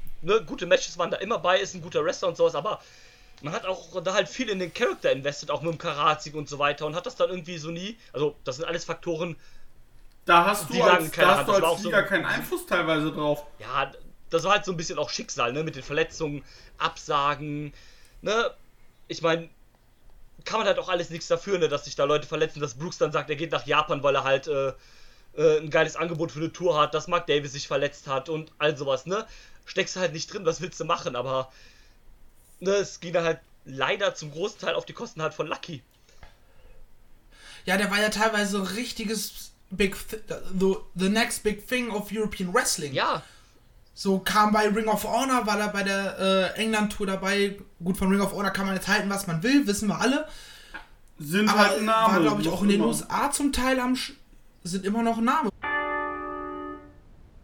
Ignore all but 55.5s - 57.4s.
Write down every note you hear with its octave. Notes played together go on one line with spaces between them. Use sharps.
D4 F#4 G#4 D5 A5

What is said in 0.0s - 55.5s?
ne, gute Matches waren da immer bei, ist ein guter Wrestler und sowas, aber man hat auch da halt viel in den Charakter invested, auch mit dem Karatsig und so weiter und hat das dann irgendwie so nie. Also, das sind alles Faktoren, Da hast du als, da hast du als auch so- keinen Einfluss teilweise drauf. ja, das war halt so ein bisschen auch Schicksal, ne? Mit den Verletzungen, Absagen, ne? Ich meine, kann man halt auch alles nichts dafür, ne? Dass sich da Leute verletzen, dass Brooks dann sagt, er geht nach Japan, weil er halt äh, äh, ein geiles Angebot für eine Tour hat, dass Mark Davis sich verletzt hat und all sowas, ne? Steckst du halt nicht drin, was willst du machen, aber ne, es ging dann halt leider zum großen Teil auf die Kosten halt von Lucky. Ja, der war ja teilweise so ein richtiges Big Th the, the next big thing of European Wrestling. Ja, So kam bei Ring of Honor, war er bei der äh, England-Tour dabei. Gut, von Ring of Honor kann man jetzt halten, was man will, wissen wir alle. Sind Aber halt Name. war, glaube ich, auch in den immer. USA zum Teil am sind immer noch Name.